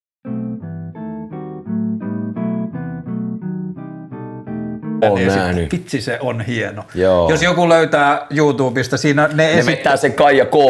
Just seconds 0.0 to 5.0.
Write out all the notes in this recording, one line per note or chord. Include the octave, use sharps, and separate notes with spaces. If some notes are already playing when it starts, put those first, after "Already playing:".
B1 B2 A3 C4
G2 E3 B3
E2 D#3 A3 E4 A4
D#2 D#3 G3 C4 F#4
A2 F#3 A3
A2 G3 B3 D#4
B2 F#3 A3 E4
E2 C3 E3 B3
B2 F#3 A3
D#2 D#3 F#3
C3 E3 G3 D#4 G4
C2 B2 G3 D#4 A4
E2 B2 A3 D#4 G4
D#3 A3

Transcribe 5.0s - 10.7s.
Oon ja nähnyt. Vitsi, se on hieno. Joo. Jos joku löytää YouTubesta, siinä ne, ne esittää sen Kaija K.